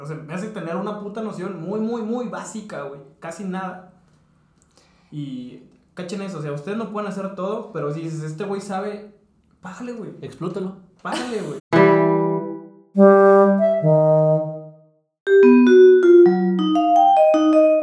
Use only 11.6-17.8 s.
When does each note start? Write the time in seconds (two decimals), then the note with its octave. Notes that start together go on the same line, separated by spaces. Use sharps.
11.73 E3 G3
12.96 G3
13.59 E5
13.82 D#3
15.27 G4
15.43 B3
15.67 F#4
16.03 F4
16.26 F#3
16.59 D#4
16.75 F5
16.96 G5
17.17 D#5
17.34 D#4
17.53 D#5